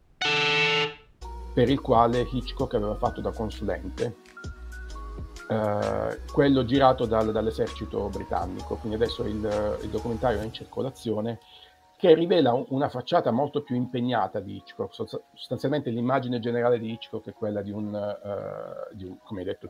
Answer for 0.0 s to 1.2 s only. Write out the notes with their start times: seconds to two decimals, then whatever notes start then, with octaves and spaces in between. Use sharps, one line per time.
0.22 A4 F#5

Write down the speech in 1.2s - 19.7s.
per il quale Hitchcock aveva fatto da consulente eh, quello girato dal, dall'esercito britannico, quindi adesso il, il, documentario è in circolazione, che rivela un, una facciata molto più impegnata di Hitchcock. Sostanzialmente l'immagine generale di Hitchcock è quella di un, uh, di un come hai detto